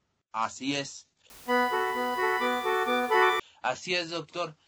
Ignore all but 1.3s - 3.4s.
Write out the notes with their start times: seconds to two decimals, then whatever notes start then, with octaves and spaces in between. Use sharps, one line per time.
1.48 B3 B5
1.72 F#4 A4
1.95 B3
2.17 F#4 A4
2.41 B3 D6
2.64 F#4 A4
2.87 B3 D6
3.10 F#4 A4 B5
3.21 D6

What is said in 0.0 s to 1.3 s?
Así es.